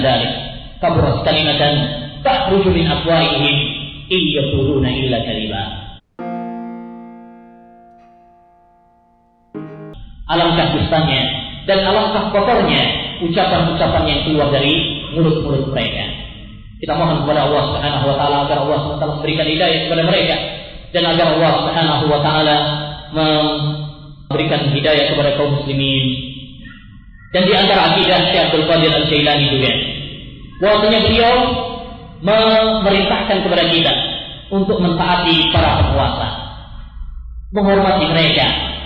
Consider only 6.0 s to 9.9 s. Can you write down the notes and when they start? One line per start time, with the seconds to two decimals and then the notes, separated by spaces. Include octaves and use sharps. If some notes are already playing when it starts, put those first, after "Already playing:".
6.19 F3 A#3
9.54 D#3 G#3